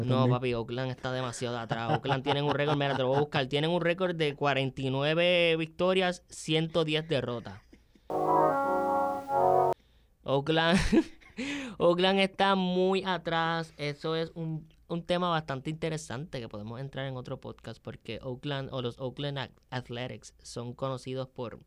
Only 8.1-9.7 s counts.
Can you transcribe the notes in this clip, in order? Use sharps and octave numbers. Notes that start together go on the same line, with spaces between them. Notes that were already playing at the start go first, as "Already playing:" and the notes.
Already playing: G#2 D#3 F#3
E4
D#4
C#4
G#2 F#3
F#2 C#3 F#3 C#4
B3
B3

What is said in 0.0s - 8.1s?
No, también? papi, Oakland está demasiado atrás. Oakland tienen un récord, mira, te lo voy a buscar. Tienen un récord de 49 victorias, 110 derrotas.